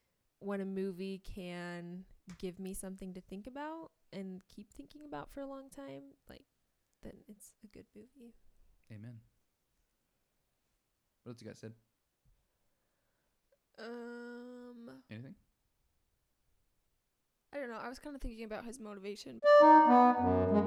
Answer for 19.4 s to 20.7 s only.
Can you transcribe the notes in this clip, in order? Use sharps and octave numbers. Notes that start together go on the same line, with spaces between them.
D5
D#4
B3
F#2
G#3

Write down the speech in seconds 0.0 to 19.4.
when a movie can give me something to think about and keep thinking about for a long time, like then it's a good movie. amen what else you got Sid Um, anything I don't know. I was kind of thinking about his motivation